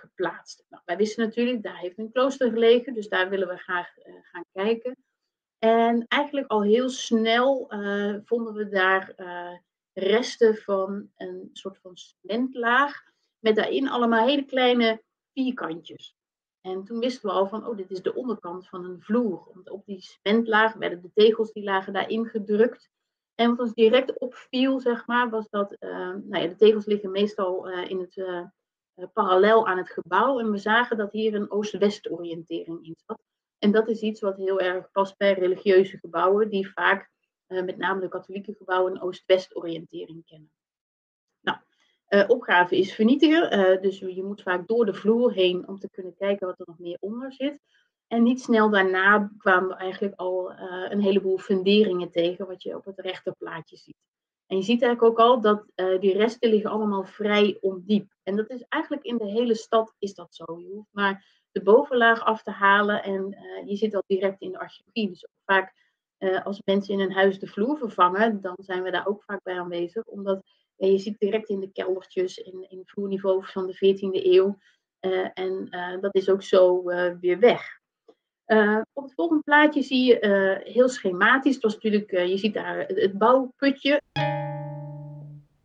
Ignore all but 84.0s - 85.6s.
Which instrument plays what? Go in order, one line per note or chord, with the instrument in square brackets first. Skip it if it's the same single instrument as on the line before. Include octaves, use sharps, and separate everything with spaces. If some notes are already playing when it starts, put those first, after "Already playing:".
[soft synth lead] D3 [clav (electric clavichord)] D4 D#4 G#5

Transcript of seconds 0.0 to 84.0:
geplaatst. Nou, wij wisten natuurlijk, daar heeft een klooster gelegen, dus daar willen we graag uh, gaan kijken. En eigenlijk al heel snel vonden we daar resten van een soort van cementlaag. Met daarin allemaal hele kleine vierkantjes. En toen wisten we al van, oh, dit is de onderkant van een vloer. Want op die cementlaag werden de tegels, die lagen daarin gedrukt. En wat ons direct opviel, zeg maar, was dat uh, nou ja, de tegels liggen meestal uh, in het, uh, parallel aan het gebouw. En we zagen dat hier een oost-west oriëntering in zat. En dat is iets wat heel erg past bij religieuze gebouwen, die vaak, met name de katholieke gebouwen, een oost-west oriëntering kennen. Uh, opgave is vernietigen, uh, dus je moet vaak door de vloer heen om te kunnen kijken wat er nog meer onder zit. En niet snel daarna kwamen we eigenlijk al uh, een heleboel funderingen tegen, wat je op het rechterplaatje ziet. En je ziet eigenlijk ook al dat die resten liggen allemaal vrij ondiep. En dat is eigenlijk in de hele stad is dat zo. Je hoeft maar de bovenlaag af te halen en je zit al direct in de archeologie. Dus vaak als mensen in een huis de vloer vervangen, dan zijn we daar ook vaak bij aanwezig, omdat je ziet direct in de keldertjes, in, in vloerniveau van de 14e eeuw. Uh, en uh, dat is ook zo uh, weer weg. op het volgende plaatje zie je heel schematisch. Het was natuurlijk, je ziet daar het, bouwputje.